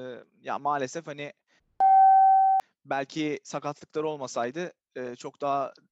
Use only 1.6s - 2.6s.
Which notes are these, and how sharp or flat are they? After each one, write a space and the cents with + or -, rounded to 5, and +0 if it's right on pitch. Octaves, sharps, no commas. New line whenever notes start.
G5 -30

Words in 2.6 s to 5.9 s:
belki sakatlıkları olmasaydı e, çok daha